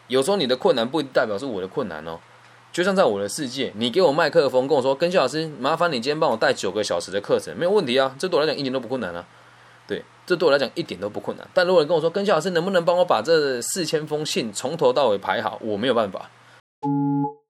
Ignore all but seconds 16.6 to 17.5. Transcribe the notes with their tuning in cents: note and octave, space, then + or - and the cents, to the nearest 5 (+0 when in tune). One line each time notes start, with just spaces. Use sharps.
D3 +0 C#4 +25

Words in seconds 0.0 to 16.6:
有时候你的困难不代表是我的困难哦。就像在我的世界，你给我麦克风，跟我说：“根肖老师，麻烦你今天帮我带九个小时的课程，没有问题啊。”这对我来讲一点都不困难啊。对，这对我来讲一点都不困难。但如果你跟我说：“根肖老师，能不能帮我把这四千封信从头到尾排好？”我没有办法。